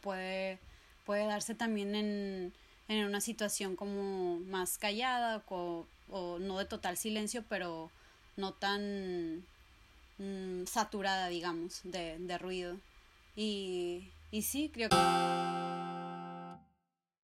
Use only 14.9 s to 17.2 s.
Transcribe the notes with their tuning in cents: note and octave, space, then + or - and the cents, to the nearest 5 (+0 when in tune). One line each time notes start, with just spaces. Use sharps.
F3 -10 C4 +0 G4 -25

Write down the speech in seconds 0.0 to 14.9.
puede, puede darse también en, en una situación como más callada o, o no de total silencio, pero no tan mm, saturada, digamos, de, de ruido. Y, y sí, yo